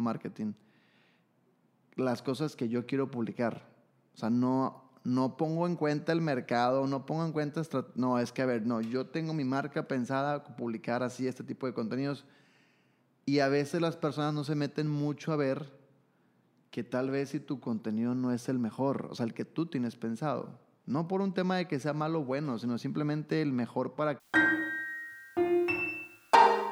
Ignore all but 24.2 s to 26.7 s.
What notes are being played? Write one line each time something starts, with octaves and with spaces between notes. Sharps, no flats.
G6 A#6
F4
E7
G#3 G4 A#4